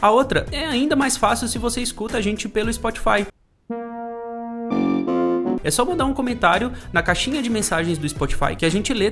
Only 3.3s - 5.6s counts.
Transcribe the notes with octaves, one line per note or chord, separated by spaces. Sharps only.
A#3
F#1 D6
F2 F4
E1 F#3